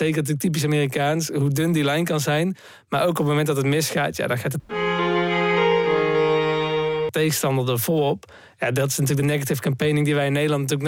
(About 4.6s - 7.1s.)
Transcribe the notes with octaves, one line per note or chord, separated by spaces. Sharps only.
F3 G#4
F4
G#4
A#4
D#3 G#4
A#4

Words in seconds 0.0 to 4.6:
zeker natuurlijk typisch Amerikaans, hoe dun die lijn kan zijn. Maar ook op het moment dat het misgaat, ja, dan gaat de